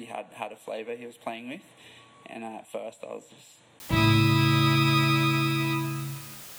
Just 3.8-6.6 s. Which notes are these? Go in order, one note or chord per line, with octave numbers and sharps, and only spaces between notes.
A2 C#3 E4 D#6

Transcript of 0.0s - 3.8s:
He had had a flavor he was playing with, and at first I was just